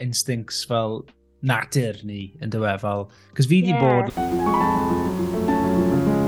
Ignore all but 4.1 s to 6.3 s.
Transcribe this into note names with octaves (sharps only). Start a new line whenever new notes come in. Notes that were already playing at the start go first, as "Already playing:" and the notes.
F2 F#5
F3
G#5
G#3 C#6
B5
F2 A5
F2
F3
F#2
F3
A3
C#4 A5
F#2
F3
C#3
G#3